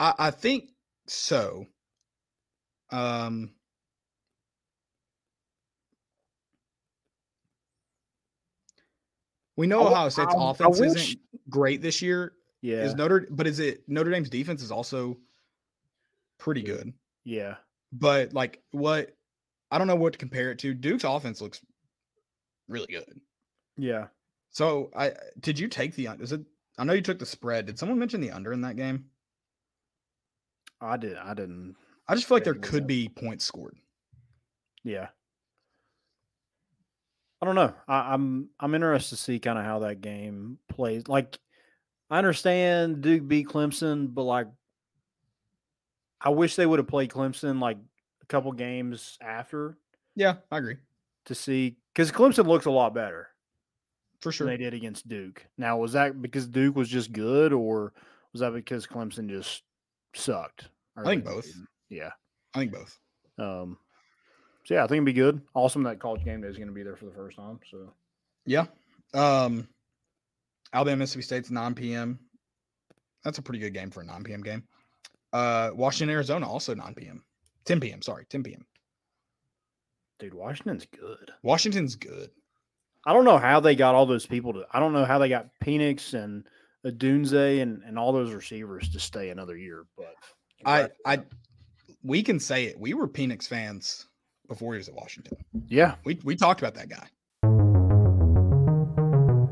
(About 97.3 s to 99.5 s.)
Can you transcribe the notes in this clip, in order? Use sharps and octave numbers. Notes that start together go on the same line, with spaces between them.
A2
G#2
F#2
G#2
F#2
E2
F#2
C#3
D#3
D#3
C#3
B2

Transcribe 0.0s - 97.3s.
I, I think so. Um, we know I Ohio State's I- I offense wish- isn't great this year. Yeah. Is Notre, but is it Notre Dame's defense is also pretty good. yeah. But like what, I don't know what to compare it to. Duke's offense looks really good. Yeah. So I did you take the is it? I know you took the spread. Did someone mention the under in that game? I did. I didn't. I just feel like there could be points scored. Yeah. I don't know. I, I'm I'm interested to see kind of how that game plays. Like, I understand Duke beat Clemson, but like, I wish they would have played Clemson like a couple games after Yeah, I agree to see because Clemson looks a lot better for sure. than they did against Duke. Now, was that because Duke was just good, or was that because Clemson just sucked? Or I think both. didn't? Yeah. I think both. Um. So yeah, I think it'd be good. Awesome that college game day is going to be there for the first time. So Yeah. Um, Alabama Mississippi State's 9 p.m. That's a pretty good game for a 9 p.m. game. Uh, Washington Arizona also 9 p.m. 10 p.m. Sorry, 10 p.m. dude, Washington's good. Washington's good. I don't know how they got all those people to. I don't know how they got Penix and Odunze and and all those receivers to stay another year. But I I we can say it. We were Penix fans before he was at Washington. yeah. We we talked about that guy.